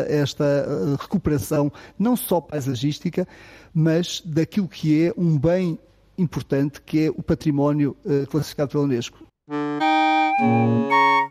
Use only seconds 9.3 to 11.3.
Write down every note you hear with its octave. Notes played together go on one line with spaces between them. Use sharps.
D3
D#4 G5
A#2 C#3
A#5 C#6